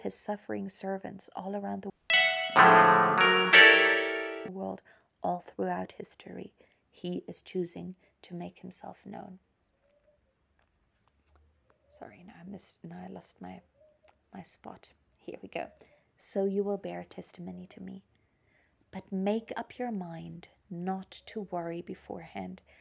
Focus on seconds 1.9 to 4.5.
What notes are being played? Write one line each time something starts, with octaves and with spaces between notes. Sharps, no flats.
E5 F#5
A2 D3 F3 G#3 A3
F#3 A#4
E4 G4 A4 A#4 C#5 D5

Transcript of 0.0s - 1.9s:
His suffering servants all around the